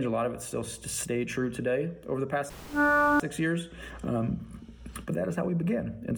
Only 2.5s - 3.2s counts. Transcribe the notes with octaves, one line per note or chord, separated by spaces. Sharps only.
D4